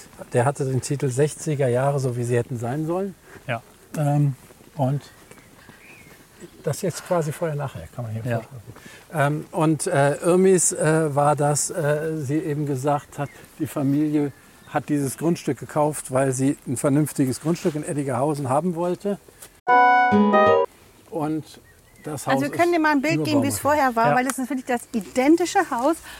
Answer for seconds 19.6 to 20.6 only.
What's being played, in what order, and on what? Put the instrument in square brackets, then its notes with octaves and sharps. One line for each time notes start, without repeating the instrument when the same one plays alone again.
[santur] B3 C#4 [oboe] F#5
[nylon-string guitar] G#3 A3 G#4
[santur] G4 [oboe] D#5
[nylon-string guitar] A#4 C#5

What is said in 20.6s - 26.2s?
Und das Haus Also wir können dir mal ein ist Bild geben, wie es vorher war, Ja. weil es ist wirklich das identische Haus.